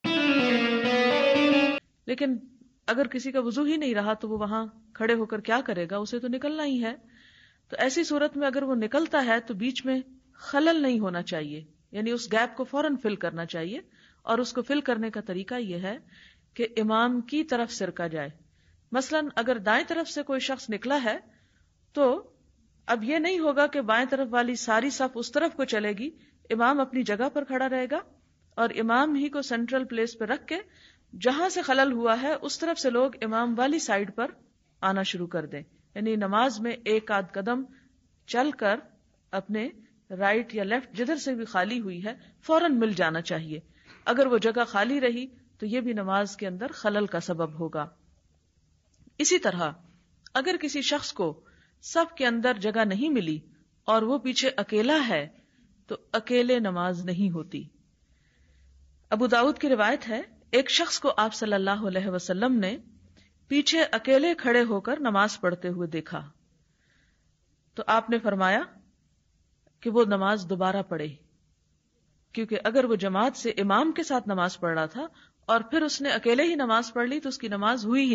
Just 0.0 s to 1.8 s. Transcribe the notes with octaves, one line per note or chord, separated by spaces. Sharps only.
E4
D4
C#4
B3
A#3
B3
D4
C#4
D4
C#4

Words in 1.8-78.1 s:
لیکن اگر کسی کا وضو ہی نہیں رہا تو وہ وہاں کھڑے ہو کر کیا کرے گا؟ اسے تو نکلنا ہی ہے۔ تو ایسی صورت میں اگر وہ نکلتا ہے تو بیچ میں خلل نہیں ہونا چاہیے۔ یعنی اس گیپ کو فوراً فل کرنا چاہیے۔ اور اس کو فل کرنے کا طریقہ یہ ہے کہ امام کی طرف سرکا جائے۔ مثلا اگر دائیں طرف سے کوئی شخص نکلا ہے تو اب یہ نہیں ہوگا کہ بائیں طرف والی ساری صف اس طرف کو چلے گی، امام اپنی جگہ پر کھڑا رہے گا اور امام ہی کو سینٹرل پلیس پہ رکھ کے جہاں سے خلل ہوا ہے اس طرف سے لوگ امام والی سائڈ پر آنا شروع کر دیں۔ یعنی نماز میں ایک آدھ قدم چل کر اپنے رائٹ یا لیفٹ جدھر سے بھی خالی ہوئی ہے، فوراً مل جانا چاہیے۔ اگر وہ جگہ خالی رہی تو یہ بھی نماز کے اندر خلل کا سبب ہوگا۔ اسی طرح، اگر کسی شخص کو سب کے اندر جگہ نہیں ملی اور وہ پیچھے اکیلا ہے، تو اکیلے نماز نہیں ہوتی۔ ابو داود کی روایت ہے، ایک شخص کو آپ صلی اللہ علیہ وسلم نے پیچھے اکیلے کھڑے ہو کر نماز پڑھتے ہوئے دیکھا۔ تو آپ نے فرمایا کہ وہ نماز دوبارہ پڑھے، کیونکہ اگر وہ جماعت سے امام کے ساتھ نماز پڑھ رہا تھا اور پھر اس نے اکیلے ہی نماز پڑھ لی، تو اس کی نماز ہوئی ہی